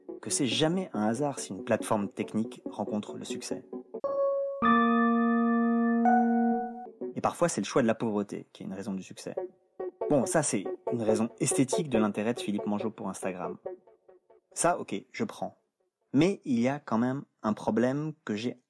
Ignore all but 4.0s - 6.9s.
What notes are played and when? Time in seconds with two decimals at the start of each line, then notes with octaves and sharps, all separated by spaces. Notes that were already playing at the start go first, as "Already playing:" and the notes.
4.04 C#5
4.62 A#3 D6 D#6 A6
6.05 F#5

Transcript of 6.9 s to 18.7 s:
Et parfois c'est le choix de la pauvreté qui est une raison du succès. Bon, ça c'est une raison esthétique de l'intérêt de Philippe Mangeot pour Instagram. Ça, ok, je prends. Mais il y a quand même un problème que j'ai